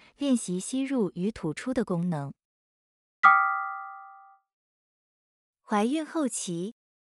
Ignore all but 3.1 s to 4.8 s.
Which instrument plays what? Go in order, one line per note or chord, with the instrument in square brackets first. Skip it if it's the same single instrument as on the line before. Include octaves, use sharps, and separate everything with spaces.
[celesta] G5 D6 D#6 F6 B6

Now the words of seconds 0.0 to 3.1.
练习吸入与吐出的功能。